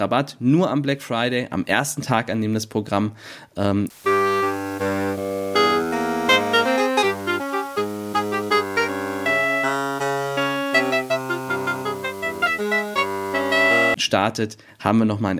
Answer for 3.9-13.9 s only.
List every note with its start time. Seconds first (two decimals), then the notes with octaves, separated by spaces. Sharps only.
4.06 G2 G4
4.42 G2
4.80 G2
5.17 G2
5.54 E2 G#4
5.92 A#3
6.28 G#2 C5
6.53 A#4
6.65 C4
6.77 G#4
6.98 G#4
7.03 G2 G4
7.27 F4
7.39 C#4
7.52 G4
7.77 G#2 G#4
8.14 G#2 G#4
8.32 G4
8.51 G2 G#4
8.76 A#4
8.88 C#4
9.25 C#3 E5
9.62 C#3
9.99 C#3
10.36 C#4
10.73 C3 E5
10.92 E5
11.10 C3 E5
11.30 F4
11.47 G2 F4
11.66 F4
11.84 G2 G#4
12.03 C5
12.22 E2 E5
12.42 F5
12.46 E5
12.59 G#3
12.72 E5
12.95 G2 C#5
13.33 C#4 E5
13.52 E5
13.70 A#2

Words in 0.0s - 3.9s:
Rabatt. Nur am Black Friday, am ersten Tag, an dem das Programm ähm,